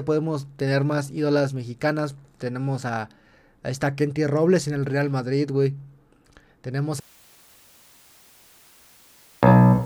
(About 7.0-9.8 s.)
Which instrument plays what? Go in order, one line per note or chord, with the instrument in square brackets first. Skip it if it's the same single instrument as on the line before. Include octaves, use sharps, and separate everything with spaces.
[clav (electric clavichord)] B1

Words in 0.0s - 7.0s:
podemos tener más ídolas mexicanas. Tenemos a, a esta Kenty Robles en el Real Madrid, güey. Tenemos